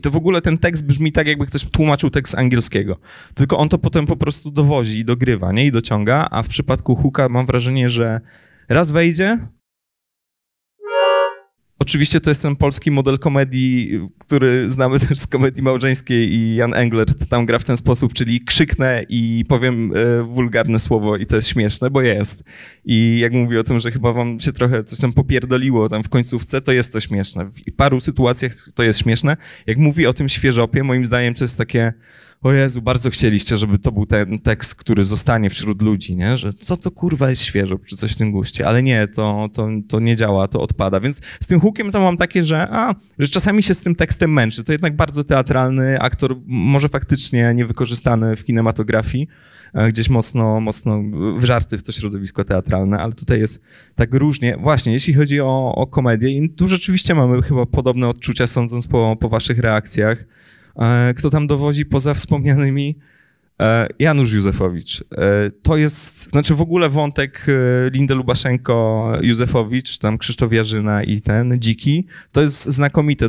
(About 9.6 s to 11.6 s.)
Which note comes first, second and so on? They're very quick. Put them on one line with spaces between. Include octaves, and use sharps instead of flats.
G#4 A#4 C#5 B4 G4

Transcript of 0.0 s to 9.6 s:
To w ogóle ten tekst brzmi tak, jakby ktoś tłumaczył tekst angielskiego. Tylko on to potem po prostu dowozi i dogrywa, nie, i dociąga, a w przypadku Hooka mam wrażenie, że raz wejdzie,